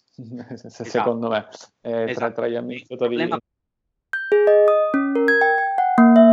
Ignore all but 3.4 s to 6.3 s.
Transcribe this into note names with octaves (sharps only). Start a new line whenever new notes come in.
G6
G#4
D#5
D#6
C#4
A#4
G#6
G5
G5
F#5
A#3
E5